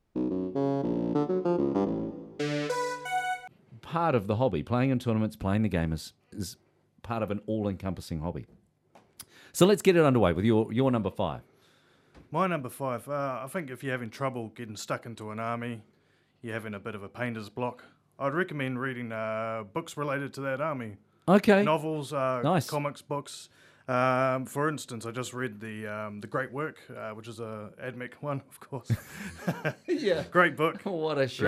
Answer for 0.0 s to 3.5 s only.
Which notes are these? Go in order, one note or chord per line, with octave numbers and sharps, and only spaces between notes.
B1
F#2
C#3
A#1
D3
F#3
F3
C#2
G2
A1
D3
B4
F#5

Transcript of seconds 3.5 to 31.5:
part of the hobby. Playing in tournaments, playing the game is, is part of an all-encompassing hobby. So let's get it underway with your your number five. My number five, uh, I think if you're having trouble getting stuck into an army, you're having a bit of a painter's block, I'd recommend reading uh, books related to that army. Okay. Novels, uh, Nice. comics, books. Um, for instance, I just read the um, the Great Work, uh, which is a AdMech one, of course. yeah. great book. What a shock.